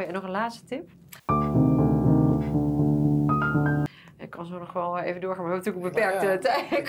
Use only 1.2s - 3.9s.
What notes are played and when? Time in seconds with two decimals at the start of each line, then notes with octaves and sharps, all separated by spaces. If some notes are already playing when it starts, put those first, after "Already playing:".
1.29 D2 D6
1.54 C3 D#3
1.78 D2
2.03 C3 D#3
2.29 D2
2.54 D3
2.79 D2
3.04 D3
3.28 D2 D#6
3.42 F6
3.54 D3
3.66 G6